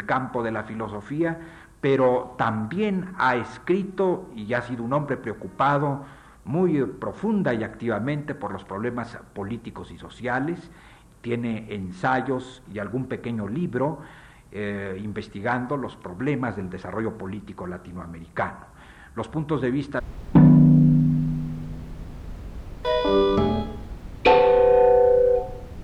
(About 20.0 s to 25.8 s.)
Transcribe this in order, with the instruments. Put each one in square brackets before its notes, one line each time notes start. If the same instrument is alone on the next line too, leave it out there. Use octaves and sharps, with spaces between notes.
[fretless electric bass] D#3 F#3 B3 D4
[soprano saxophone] B4 [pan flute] D#5
[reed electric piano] G3 D4 [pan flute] G4
[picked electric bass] E1 A3 [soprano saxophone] G#4
[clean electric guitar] G4 B4 C5 F#5 A5